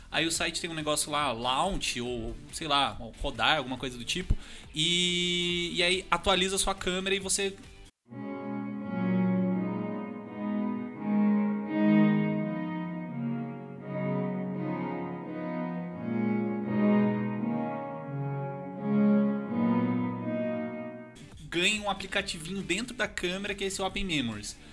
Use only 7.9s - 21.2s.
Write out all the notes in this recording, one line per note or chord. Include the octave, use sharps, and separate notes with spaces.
B2 G#3 C#4
A#2 F#3 C#4
A#2 G#3 B3 D#4
B2 G#3 B3 D#4
D#3 G#3 C#4
D#3 G#3 B3 D#4
F3 B3 D#4
C#3 F#3 A#3
C#3 F#3 B3 D#4
C#3 F3 B3 D#4
F3 B3 D#4
A#2 G#3 C#4
B2 G#3 D#4
D#3 A#3 C#4
C#3 F#3 C#4
C#3 F3 G#3 C#4
A#2 F#3 B3 D#4
B2 A#3 D#4